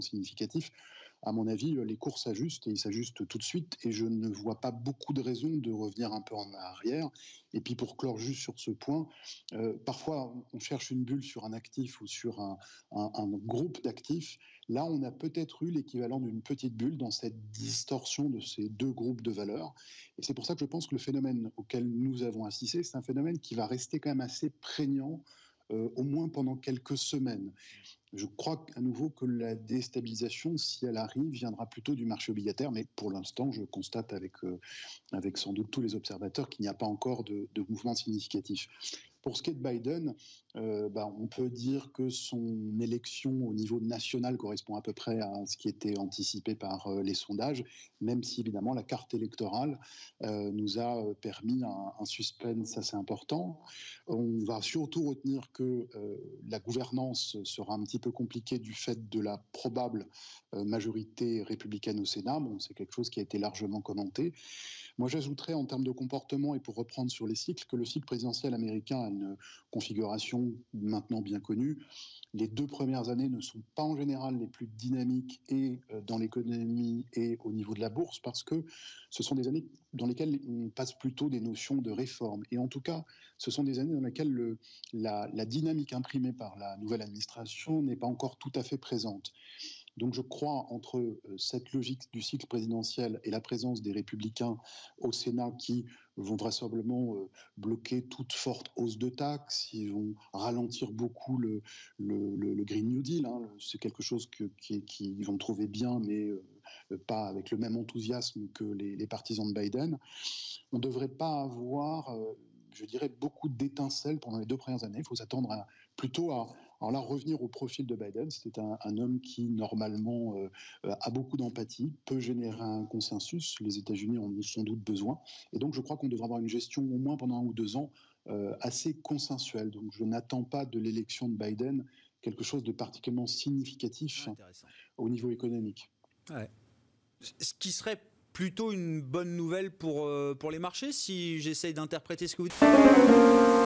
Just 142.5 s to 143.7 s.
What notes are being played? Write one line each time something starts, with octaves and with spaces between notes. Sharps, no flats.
A3 D4
C#4
G#3
C4
F#3 B3
F3 A#3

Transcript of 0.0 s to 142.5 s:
significatif à mon avis, les cours s'ajustent et ils s'ajustent tout de suite. Et je ne vois pas beaucoup de raisons de revenir un peu en arrière. Et puis pour clore juste sur ce point, euh, parfois on cherche une bulle sur un actif ou sur un, groupe d'actifs. Là, on a peut-être eu l'équivalent d'une petite bulle dans cette distorsion de ces deux groupes de valeurs. Et c'est pour ça que je pense que le phénomène auquel nous avons assisté, c'est un phénomène qui va rester quand même assez prégnant euh, au moins pendant quelques semaines. Je crois à nouveau que la déstabilisation, si elle arrive, viendra plutôt du marché obligataire, mais pour l'instant, je constate avec, euh, sans doute tous les observateurs qu'il n'y a pas encore de mouvement significatif. Pour ce qui est de Biden, euh, bah, on peut dire que son élection au niveau national correspond à peu près à ce qui était anticipé par euh, les sondages, même si évidemment la carte électorale euh, nous a permis un, un, suspense assez important. On va surtout retenir que la gouvernance sera un petit peu compliquée du fait de la probable majorité républicaine au Sénat. Bon, c'est quelque chose qui a été largement commenté. Moi, j'ajouterais en termes de comportement et pour reprendre sur les cycles que le cycle présidentiel américain une configuration maintenant bien connue. Les deux premières années ne sont pas en général les plus dynamiques et euh, dans l'économie et au niveau de la bourse parce que ce sont des années dans lesquelles on passe plutôt des notions de réforme. Et en tout cas, ce sont des années dans lesquelles le, la, la dynamique imprimée par la nouvelle administration n'est pas encore tout à fait présente. Donc je crois entre euh, cette logique du cycle présidentiel et la présence des républicains au Sénat qui vont vraisemblablement euh, bloquer toute forte hausse de taxes, ils vont ralentir beaucoup le, Green New Deal. Hein. C'est quelque chose qu'ils vont trouver bien, mais euh, pas avec le même enthousiasme que les, partisans de Biden. On ne devrait pas avoir je dirais, beaucoup d'étincelles pendant les deux premières années. Il faut s'attendre plutôt à, alors là, revenir au profil de Biden, c'était un, homme qui, normalement, euh, a beaucoup d'empathie, peut générer un consensus. Les États-Unis en ont sans doute besoin. Et donc, je crois qu'on devrait avoir une gestion, au moins pendant un ou deux ans, euh, assez consensuelle. Donc, je n'attends pas de l'élection de Biden quelque chose de particulièrement significatif au niveau économique. Ce qui serait plutôt une bonne nouvelle pour, euh, pour les marchés, si j'essaye d'interpréter ce que vous